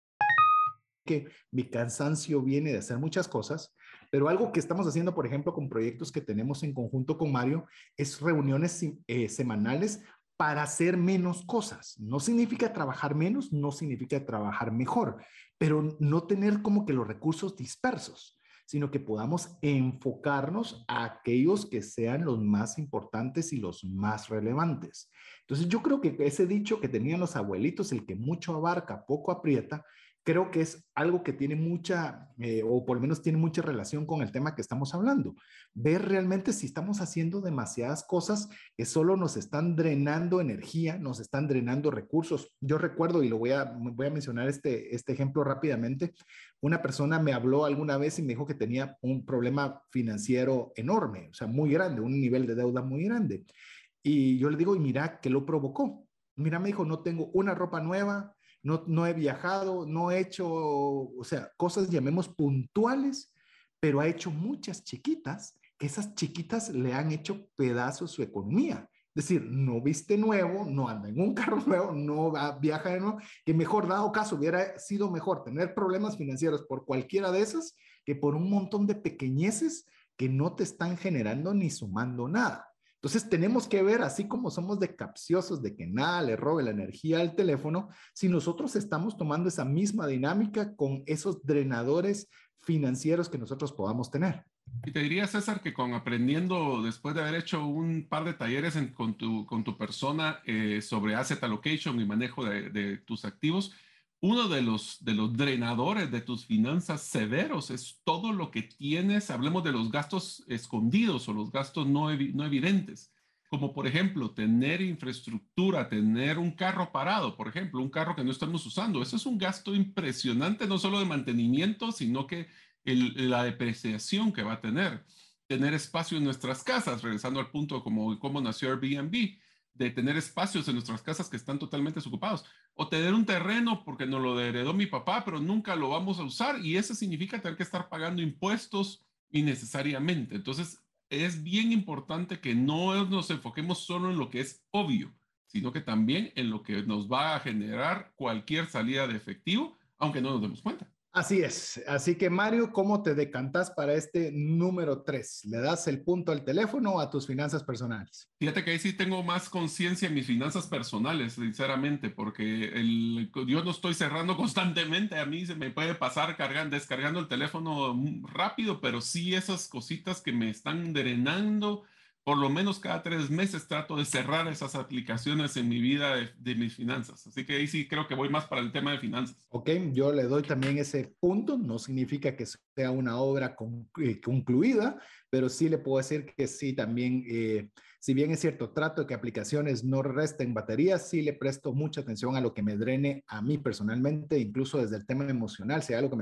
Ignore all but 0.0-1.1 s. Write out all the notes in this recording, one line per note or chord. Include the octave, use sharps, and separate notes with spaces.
G#5
A#6
D#6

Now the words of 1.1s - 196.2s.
que mi cansancio viene de hacer muchas cosas, pero algo que estamos haciendo, por ejemplo, con proyectos que tenemos en conjunto con Mario, es reuniones eh, semanales para hacer menos cosas. No significa trabajar menos, no significa trabajar mejor, pero no tener como que los recursos dispersos sino que podamos enfocarnos a aquellos que sean los más importantes y los más relevantes. Entonces yo creo que ese dicho que tenían los abuelitos, el que mucho abarca, poco aprieta, creo que es algo que tiene mucha, eh, o por lo menos tiene mucha relación con el tema que estamos hablando. Ver realmente si estamos haciendo demasiadas cosas que solo nos están drenando energía, nos están drenando recursos. Yo recuerdo, y lo voy a, voy a mencionar este, este ejemplo rápidamente, una persona me habló alguna vez y me dijo que tenía un problema financiero enorme, o sea, muy grande, un nivel de deuda muy grande. Y yo le digo, y mira, ¿qué lo provocó? Mira, me dijo, no tengo una ropa nueva, no, no he viajado, no he hecho, o sea, cosas llamemos puntuales, pero ha hecho muchas chiquitas, que esas chiquitas le han hecho pedazos su economía. Es decir, no viste nuevo, no anda en un carro nuevo, no va, viaja de nuevo, que mejor dado caso hubiera sido mejor tener problemas financieros por cualquiera de esas que por un montón de pequeñeces que no te están generando ni sumando nada. Entonces tenemos que ver, así como somos de capciosos de que nada le robe la energía al teléfono, si nosotros estamos tomando esa misma dinámica con esos drenadores financieros que nosotros podamos tener. Y te diría, César, que con aprendiendo, después de haber hecho un par de talleres con, tu, con tu persona eh, sobre asset allocation y manejo de, de tus activos, uno de los, de los drenadores de tus finanzas severos es todo lo que tienes, hablemos de los gastos escondidos o los gastos no, no evidentes, como por ejemplo tener infraestructura, tener un carro parado, por ejemplo, un carro que no estamos usando. Eso es un gasto impresionante, no solo de mantenimiento, sino que la depreciación que va a tener. tener espacio en nuestras casas, regresando al punto como cómo nació Airbnb, de tener espacios en nuestras casas que están totalmente desocupados, o tener un terreno porque nos lo heredó mi papá, pero nunca lo vamos a usar y eso significa tener que estar pagando impuestos innecesariamente. Entonces, es bien importante que no nos enfoquemos solo en lo que es obvio, sino que también en lo que nos va a generar cualquier salida de efectivo, aunque no nos demos cuenta. Así es. Así que Mario, ¿cómo te decantas para este número 3? ¿Le das el punto al teléfono o a tus finanzas personales? Fíjate que ahí sí tengo más conciencia en mis finanzas personales, sinceramente, porque el, yo no estoy cerrando constantemente. A mí se me puede pasar cargando, descargando el teléfono rápido, pero sí esas cositas que me están drenando por lo menos cada tres meses trato de cerrar esas aplicaciones en mi vida de, mis finanzas. Así que ahí sí creo que voy más para el tema de finanzas. Ok, yo le doy también ese punto. No significa que sea una obra eh, concluida, pero sí le puedo decir que sí también, eh, si bien es cierto, trato de que aplicaciones no resten baterías, sí le presto mucha atención a lo que me drene a mí personalmente, incluso desde el tema emocional, si hay algo que me